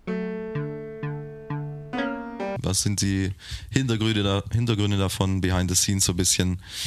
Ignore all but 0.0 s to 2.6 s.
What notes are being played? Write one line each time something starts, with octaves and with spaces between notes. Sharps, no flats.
F#3 A3
D3
D3
D3
B3
A#3 C#4
G3